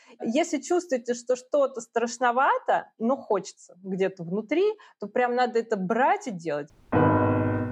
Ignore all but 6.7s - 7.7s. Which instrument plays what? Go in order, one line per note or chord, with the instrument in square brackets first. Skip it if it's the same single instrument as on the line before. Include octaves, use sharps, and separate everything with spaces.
[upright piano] G#1 B2 D#3 B4